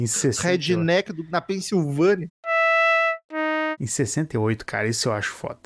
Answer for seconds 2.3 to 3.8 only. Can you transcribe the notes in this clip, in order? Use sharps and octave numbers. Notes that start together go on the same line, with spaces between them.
E5
D#4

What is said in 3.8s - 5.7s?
Em 68, cara, isso eu acho foda.